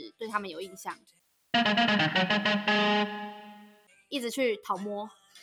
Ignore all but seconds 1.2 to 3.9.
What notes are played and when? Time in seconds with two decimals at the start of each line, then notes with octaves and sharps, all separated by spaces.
1.54 A#3
1.66 G#3
1.77 A#3
1.88 G#3
1.99 D#3
2.16 F#3
2.30 G#3
2.46 G#3
2.68 G#3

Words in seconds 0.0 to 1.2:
对他们有印象，